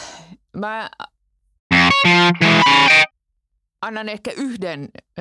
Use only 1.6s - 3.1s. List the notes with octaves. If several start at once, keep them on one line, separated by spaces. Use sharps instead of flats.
F2
C#5
F3
E3 G#3
C#4 B5
D#5 G5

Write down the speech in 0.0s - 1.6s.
mä